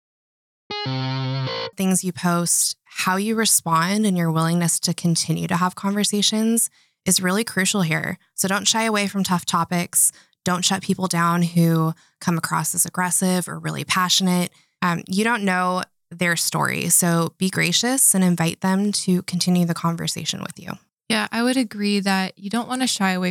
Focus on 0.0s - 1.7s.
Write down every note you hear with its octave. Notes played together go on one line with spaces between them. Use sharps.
G#4
C3
A#4 C5